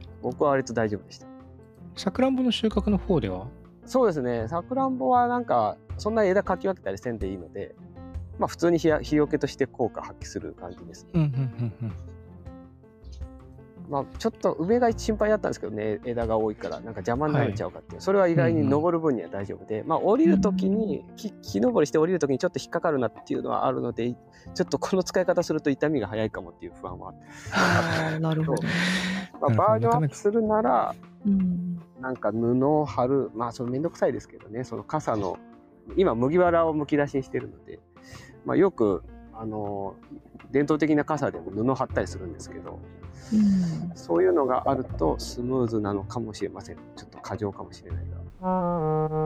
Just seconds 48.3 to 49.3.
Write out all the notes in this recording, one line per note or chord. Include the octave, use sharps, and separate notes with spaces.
F#3
F3
D#3
D#3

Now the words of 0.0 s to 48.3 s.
僕は割と大丈夫でした。さくらんぼの収穫の方では？そうですね。さくらんぼはなんか、そんな枝かき分けたりせんでいいので、まあ普通に日や日よけとして効果発揮する感じですね。うんうんうんうん。まあちょっと梅が心配だったんですけどね、枝が多いから、なんか邪魔になっちゃうかっていう。それは意外に登る分には大丈夫で、まあ降りるときに、木木登りして降りるときにちょっと引っかかるなっていうのはあるので、ちょっとこの使い方すると痛みが早いかもっていう不安はあなるほど。まあバージョンアップするなら、うん。なんか布を貼る、まあそれめんどくさいですけどね、その傘の、今麦わらをむき出しにしてるので、まあよく、あの、伝統的な傘でも布を貼ったりするんですけど、うん。そういうのがあるとスムーズなのかもしれません。ちょっと過剰かもしれないが。